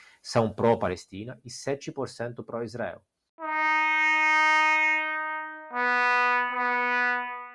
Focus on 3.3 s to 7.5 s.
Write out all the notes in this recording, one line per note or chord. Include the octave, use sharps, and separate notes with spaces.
D#4
B3
B3